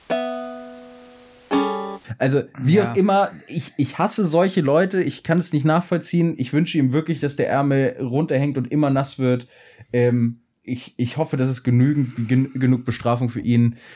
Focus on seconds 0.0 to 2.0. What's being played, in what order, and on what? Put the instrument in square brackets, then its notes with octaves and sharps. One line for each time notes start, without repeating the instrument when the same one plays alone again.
[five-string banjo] B3 E5
G3 C#4 G#4 A4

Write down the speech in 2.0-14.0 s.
Also, wie Ja. auch immer, ich, ich hasse solche Leute. Ich kann es nicht nachvollziehen. Ich wünsche ihm wirklich, dass der Ärmel runterhängt und immer nass wird. Ähm, ich, ich hoffe, das ist genügend, gen, genug Bestrafung für ihn.